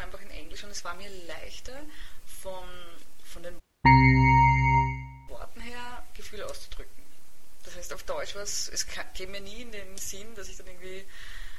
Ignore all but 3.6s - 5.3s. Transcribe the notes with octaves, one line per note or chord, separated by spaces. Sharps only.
B1 C3 A#5 C7 C#7